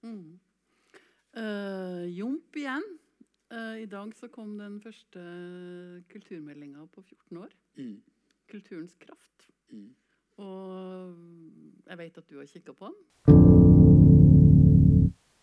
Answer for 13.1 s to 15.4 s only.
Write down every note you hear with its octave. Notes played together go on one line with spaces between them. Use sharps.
D1 F2 D3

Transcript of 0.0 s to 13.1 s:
Mm. Uh, Jomp igjen. Uh, I dag så kom den første kulturmeldinga på 14 år. Mm. Kulturens kraft. Mm. Og jeg vet at du har kikka på den.